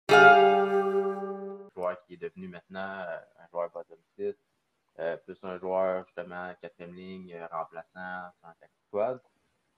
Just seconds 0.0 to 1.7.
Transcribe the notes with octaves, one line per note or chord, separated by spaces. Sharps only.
G3 G4 G#4 F5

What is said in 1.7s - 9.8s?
joueur qui est devenu maintenant euh, un joueur bottom 6, euh, plus un joueur justement quatrième ligne, euh, remplaçant taxi squad.